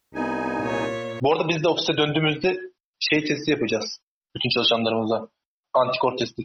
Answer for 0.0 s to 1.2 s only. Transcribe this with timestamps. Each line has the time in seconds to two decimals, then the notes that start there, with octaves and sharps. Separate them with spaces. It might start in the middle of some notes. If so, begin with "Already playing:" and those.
0.15 C2 B3 D#4 G#5
0.60 A#2 C#5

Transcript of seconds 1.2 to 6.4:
Bu arada biz de ofise döndüğümüzde şey testi yapacağız. Bütün çalışanlarımıza. Antikor testi.